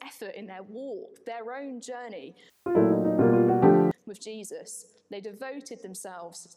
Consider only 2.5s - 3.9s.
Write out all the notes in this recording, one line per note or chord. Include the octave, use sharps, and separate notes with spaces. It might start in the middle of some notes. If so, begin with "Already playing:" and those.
F4
A#2 F#3 A3 E4
D#4
D#4
B2 G3 A#3 F4
F4
F#4
D3 F3 A3 G4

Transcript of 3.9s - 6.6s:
with Jesus. They devoted themselves,